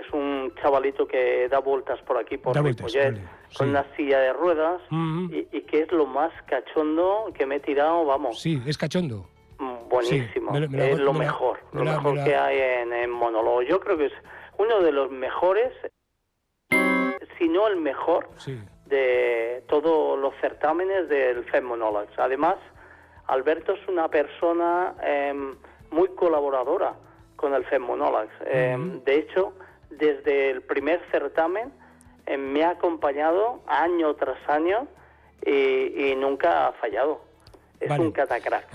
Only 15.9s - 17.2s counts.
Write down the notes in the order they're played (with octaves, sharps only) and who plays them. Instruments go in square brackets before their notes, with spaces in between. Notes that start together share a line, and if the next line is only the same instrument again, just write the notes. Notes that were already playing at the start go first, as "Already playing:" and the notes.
[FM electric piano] F#3 D#4 B5 [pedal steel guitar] C4 [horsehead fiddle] G4 C#5 [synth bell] C7